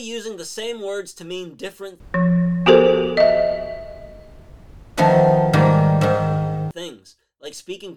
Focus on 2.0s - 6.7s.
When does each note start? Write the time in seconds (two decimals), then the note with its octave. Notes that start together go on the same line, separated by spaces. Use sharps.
2.14 F3
2.66 B3 F#4 G4 A4 A#4 C5
3.17 D#5 E5
4.97 D#3 F3 A3 B3 F#4
5.53 G#2 D#3 G3 A#3
6.01 G#2 D#3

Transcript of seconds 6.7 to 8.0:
things, like speaking